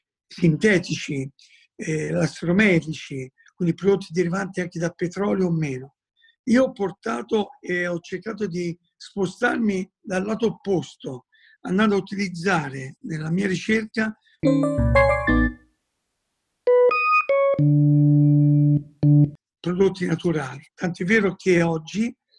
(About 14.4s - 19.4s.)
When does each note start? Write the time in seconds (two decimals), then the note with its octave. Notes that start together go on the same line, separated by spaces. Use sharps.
14.43 D#3 C#4 C5
14.63 D5
14.78 C2 A#2
14.95 C#5 G#5 C6 C#6 G#6 C7
15.09 D5 D6
15.27 A1 B3 D#4 A6
16.67 B4
16.91 D#6
17.29 C#5
17.59 D3
19.03 D3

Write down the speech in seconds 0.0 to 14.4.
sintetici, eh, quindi prodotti derivanti anche da petrolio o meno. Io ho portato e ho cercato di spostarmi dal lato opposto, andando a utilizzare nella mia ricerca